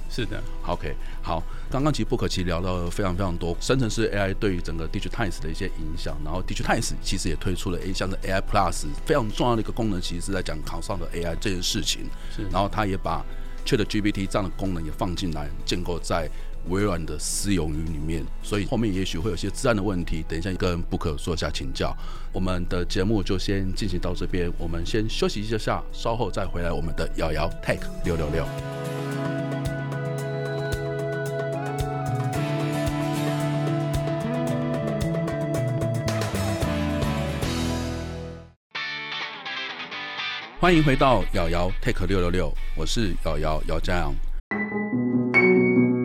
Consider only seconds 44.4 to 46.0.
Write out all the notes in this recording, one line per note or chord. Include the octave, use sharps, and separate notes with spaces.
G#3 B6
G#3
B2
B2
F#3 C#7
B2
B2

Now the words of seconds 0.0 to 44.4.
是的。OK，好，刚刚其实 Book 其实聊了非常非常多生成式 AI 对于整个 Digitize 的一些影响。然后 Digitize 其实也推出了 A 像是 AI Plus 非常重要的一个功能，其实是在讲 consult 的 AI 这件事情。是。然后它也把 ChatGPT 这样的功能也放进来，建构在。微软的私有云里面，所以后面也许会有些自然的问题，等一下跟 Book 说一下请教。我们的节目就先进行到这边，我们先休息一下，稍后再回来我们的瑶瑶 Tech 六六六。欢迎回到瑶瑶 Take 六六六，我是瑶瑶姚嘉阳。